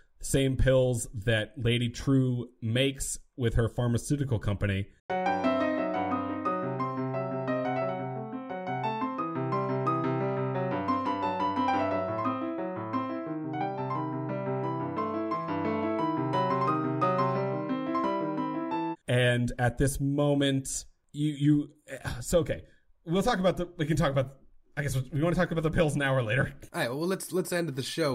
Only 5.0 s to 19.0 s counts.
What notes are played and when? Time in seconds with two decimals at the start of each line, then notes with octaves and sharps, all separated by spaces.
5.10 F#3 F#5
5.26 G2 G5
5.44 C4 E5
5.60 D#4 D#5
5.78 F#3 E5
5.94 G2 F#5
6.11 C4 D#6
6.29 D#4
6.45 F#3 D#6
6.62 C3
6.79 C4 C6
6.97 C3
7.14 F#3 E5
7.31 C3
7.48 C4 D#5
7.65 C3 F#5
7.76 E5
7.82 F#3
7.89 F#5
7.99 C3
8.15 A3
8.32 C4
8.50 F#3 F#5
8.67 C3 F#5
8.83 A3 A5
9.01 C4 C6
9.18 E3 D#6
9.35 C3
9.52 G3 C6
9.69 C3
9.86 E3 D#6
10.04 C3
10.20 G3
10.37 C3
10.55 F#3
10.71 G2
10.88 C4 C6
11.05 G2 B5
11.22 F#3 A5
11.39 G2 B5
11.56 C4 B5
11.68 G5
11.73 G2
11.79 E5
11.91 F#3 E5
12.08 A2
12.18 C6
12.25 C4 D#6
12.41 E4
12.58 F#3
12.76 A2
12.93 C4 C6
13.09 E4
13.26 D#3
13.44 C3
13.53 F#5
13.60 G3 G5
13.78 C3 A5
13.90 C6
13.95 D#3 B5
14.12 C3
14.29 G3
14.46 C3
14.63 E3 B5
14.80 G2
14.96 A3 C6
15.14 E4
15.31 E3 C6
15.48 G2
15.65 A3
15.83 E4
15.99 D#3 B5
16.17 C3
16.33 F#3 B5
16.50 C3 C6
16.61 C6
16.67 D#3 D#6
16.84 C3
17.01 F#3 D#6
17.18 C3 C6
17.35 G3
17.52 D#3
17.69 C4
17.86 E4
17.95 C6
18.04 G3 B5
18.20 D#3
18.37 C4 B5
18.54 E4
18.71 E3 A5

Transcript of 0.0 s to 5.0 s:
Same pills that Lady Trieu makes with her pharmaceutical company.